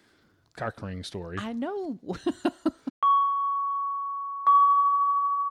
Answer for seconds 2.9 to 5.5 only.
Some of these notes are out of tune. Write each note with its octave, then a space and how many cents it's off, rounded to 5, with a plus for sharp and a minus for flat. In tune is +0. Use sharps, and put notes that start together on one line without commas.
C#6 +15
C#6 +35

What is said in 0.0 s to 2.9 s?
cock ring story. I know.